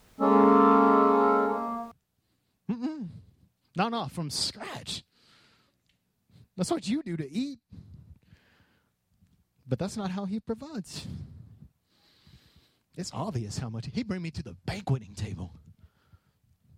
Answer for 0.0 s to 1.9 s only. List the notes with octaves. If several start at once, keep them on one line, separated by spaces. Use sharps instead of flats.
G#3 A#3 C#4 A4
A#3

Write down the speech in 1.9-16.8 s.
Mm-mm. No, no, from scratch. That's what you do to eat. But that's not how He provides. It's obvious how much he bring me to the banqueting table.